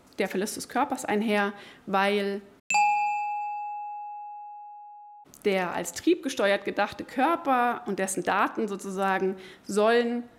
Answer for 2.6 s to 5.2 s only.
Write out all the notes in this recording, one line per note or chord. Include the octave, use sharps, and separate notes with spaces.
G#5 E7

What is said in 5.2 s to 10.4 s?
der als triebgesteuert gedachte Körper und dessen Daten sozusagen sollen